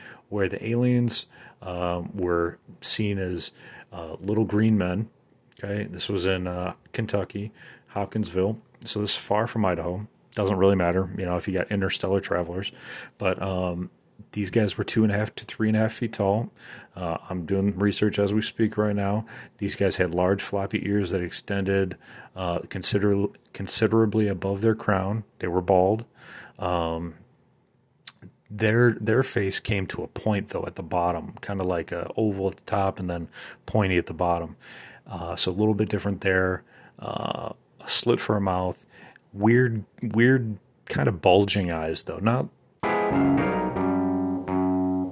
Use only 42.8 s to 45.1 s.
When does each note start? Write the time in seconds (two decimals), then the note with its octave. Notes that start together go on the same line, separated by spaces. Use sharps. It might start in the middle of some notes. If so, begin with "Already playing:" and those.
42.83 F3 G#3 B3 E4 G4 G#4
43.11 C#2 F#2 E5 F5
43.37 B1 G3 D#4 A#4 C#5 F5
43.76 F#2 G3
44.48 F#2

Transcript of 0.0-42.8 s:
where the aliens um, were seen as uh, little green men. Okay, this was in uh, Kentucky, Hopkinsville. So this is far from Idaho. Doesn't really matter, you know, if you got interstellar travelers. But um, these guys were two and a half to three and a half feet tall. Uh, I'm doing research as we speak right now. These guys had large floppy ears that extended uh, consider- considerably above their crown. They were bald. Um, their their face came to a point though at the bottom, kind of like a oval at the top and then pointy at the bottom. Uh, so a little bit different there. Uh, a slit for a mouth, weird weird kind of bulging eyes though, not